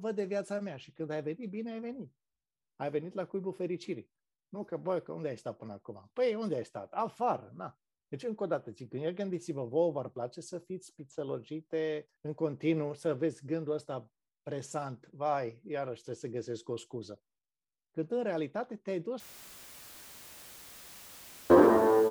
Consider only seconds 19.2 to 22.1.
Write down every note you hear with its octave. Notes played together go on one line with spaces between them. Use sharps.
F2
G2
A#2
A2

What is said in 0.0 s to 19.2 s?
văd de viața mea. Și când ai venit, bine ai venit. Ai venit la cuibul fericirii. Nu că, bă, că unde ai stat până acum? Păi, unde ai stat? Afară, na. Deci, încă o dată, zic, când gândiți-vă, vouă v-ar place să fiți spițălogite în continuu, să vezi gândul ăsta presant, vai, iarăși trebuie să găsesc o scuză. Când în realitate te-ai dus